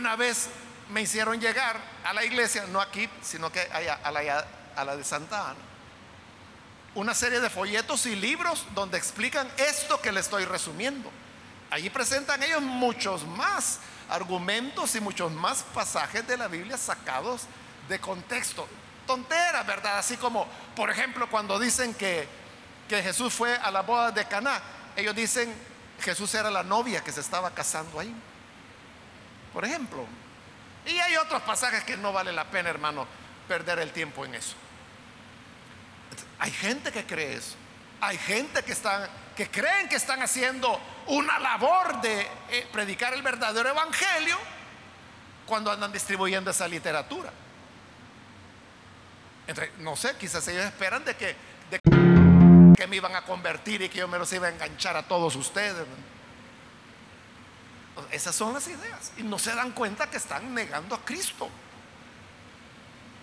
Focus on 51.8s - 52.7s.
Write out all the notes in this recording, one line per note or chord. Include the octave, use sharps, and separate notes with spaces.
E3
C#3 F3
F2
F2